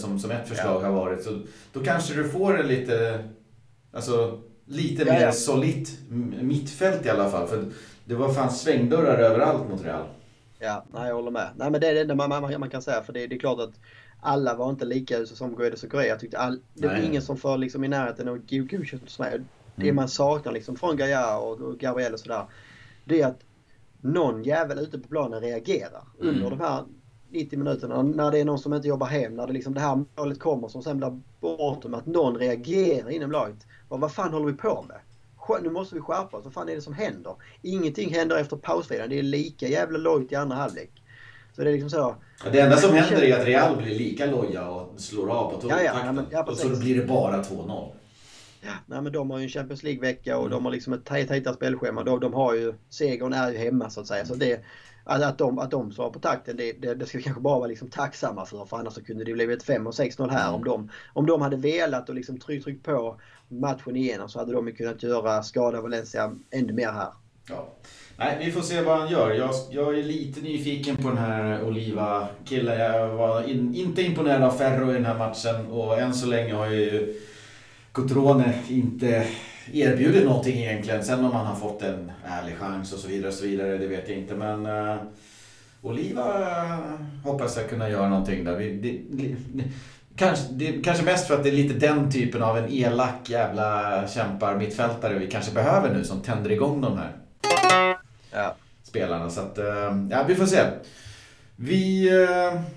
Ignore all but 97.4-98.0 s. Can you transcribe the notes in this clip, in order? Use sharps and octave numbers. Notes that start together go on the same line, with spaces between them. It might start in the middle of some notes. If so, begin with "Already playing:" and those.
G#4
F3
G4
F#4
F#3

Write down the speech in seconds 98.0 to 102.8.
ja. spelarna. Så att, uh, ja vi får se. Vi